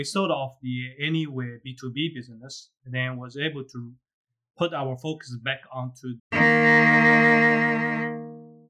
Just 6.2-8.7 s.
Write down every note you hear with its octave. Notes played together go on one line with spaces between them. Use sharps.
D#3 A#3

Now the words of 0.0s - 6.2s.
sold off the Anyware B2B business and then was able to put our focus back onto